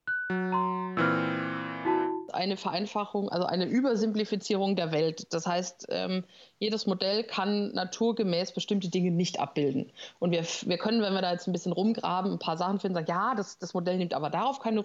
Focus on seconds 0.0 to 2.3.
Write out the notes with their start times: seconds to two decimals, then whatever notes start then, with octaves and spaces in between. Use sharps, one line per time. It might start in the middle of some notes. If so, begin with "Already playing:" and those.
0.07 F#6
0.30 F#3
0.52 A#5 C6
0.97 A#2 E3 C4 E6 F6
1.85 E4 F#4 A5